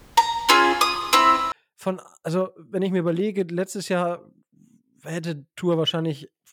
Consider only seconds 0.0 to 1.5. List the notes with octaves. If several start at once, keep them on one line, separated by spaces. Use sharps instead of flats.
A#5
C#4 F4 G#4 E6
D#6
C4 E4 E6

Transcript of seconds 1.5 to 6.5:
von, also wenn ich mir überlege, letztes Jahr hätte Tour wahrscheinlich